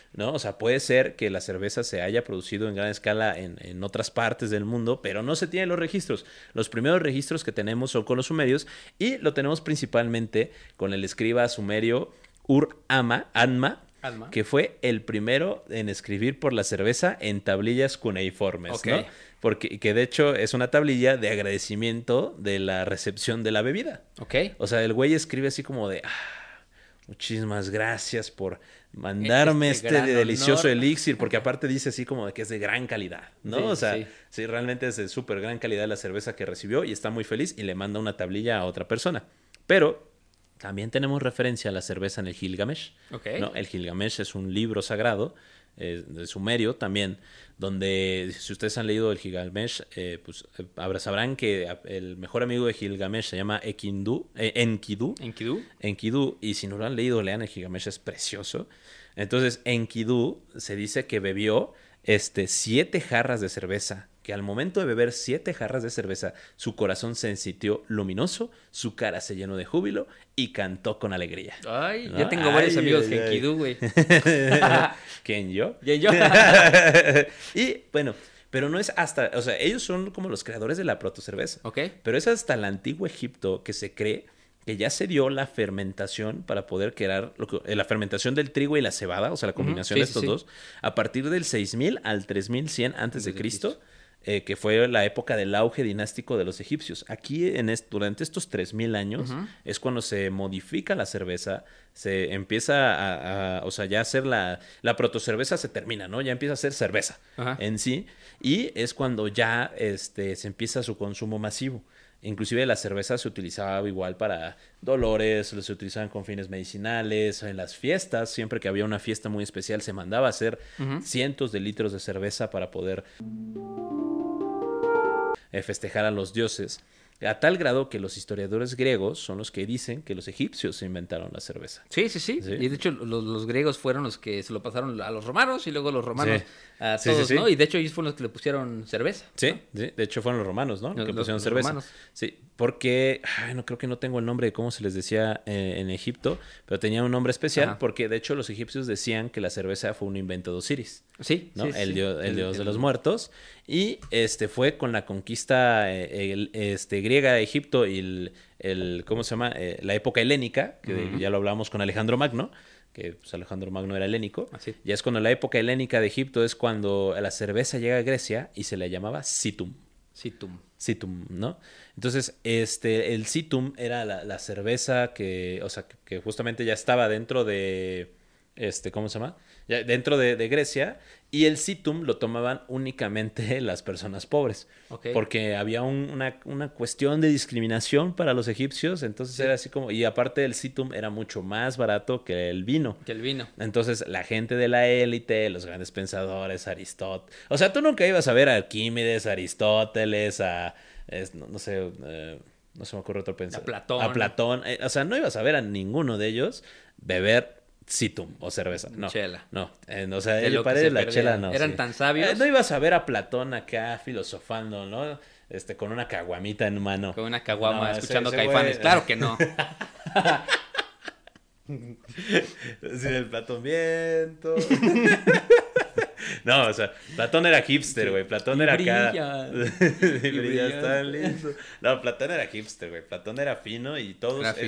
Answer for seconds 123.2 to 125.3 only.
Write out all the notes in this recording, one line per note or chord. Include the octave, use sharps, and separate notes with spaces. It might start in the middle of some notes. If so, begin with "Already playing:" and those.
Already playing: A#2 A3
G4
F4
D4
E4
F4
G4
A#4
A#4
A4
G4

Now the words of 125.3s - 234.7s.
eh, festejar a los dioses. A tal grado que los historiadores griegos son los que dicen que los egipcios inventaron la cerveza. Sí, sí, sí, Sí. Y de hecho, los, los griegos fueron los que se lo pasaron a los romanos y luego los romanos Sí. a todos, sí. ¿no? Y de hecho, ellos fueron los que le pusieron cerveza. Sí, ¿no? sí, de hecho fueron los romanos, ¿no? Los que pusieron los cerveza. romanos. Sí, porque, ay, no creo que no tengo el nombre de cómo se les decía eh, en Egipto, pero tenía un nombre especial Ajá. porque de hecho los egipcios decían que la cerveza fue un invento de Osiris. Sí, ¿no? sí, sí, el, sí. dios, el dios de los muertos. Y este fue con la conquista eh, este, griega de Egipto y el, ¿cómo se llama? Eh, la época helénica, que ya lo hablamos con Alejandro Magno, que pues, Alejandro Magno era helénico. Así. Ya es cuando la época helénica de Egipto es cuando la cerveza llega a Grecia y se le llamaba situm. Situm. Situm, ¿no? Entonces, este, el Situm era la, cerveza que, o sea, que justamente ya estaba dentro de, este, ¿cómo se llama? Dentro de, de Grecia, y el Situm lo tomaban únicamente las personas pobres, porque había un- una, una cuestión de discriminación para los egipcios, entonces era así como, y aparte el Situm era mucho más barato que el vino. Que el vino. Entonces, la gente de la élite, los grandes pensadores, Aristóteles. O sea, tú nunca ibas a ver a Arquímedes, a Aristóteles, a. es- no, no sé. eh, no se me ocurre otro pensador. A Platón. A Platón. eh, o sea, no ibas a ver a ninguno de ellos beber citum o cerveza. No. Chela. No. eh, o sea, el padre de la chela no. Eran sí. tan sabios. Eh, no ibas a ver a Platón acá filosofando, ¿no? Este, con una caguamita en mano. Con una caguama No, ese- escuchando ese caifanes. güey- Claro que no. Sí, el Platón viento. no, o sea, Platón era hipster, güey. Platón Y era brilla. acá. Y brilla tan lindo. No, Platón era hipster, güey. Platón era fino y todos Era fino.